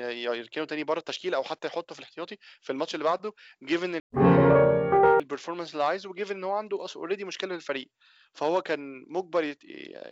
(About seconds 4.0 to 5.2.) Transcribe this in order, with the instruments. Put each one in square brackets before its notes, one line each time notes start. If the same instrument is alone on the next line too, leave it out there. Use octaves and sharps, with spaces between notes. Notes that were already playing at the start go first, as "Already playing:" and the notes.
[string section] E2 C#3 F3 A3 [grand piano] G4
[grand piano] A#4
C#5
A#4
D5
C#5
G4
A#4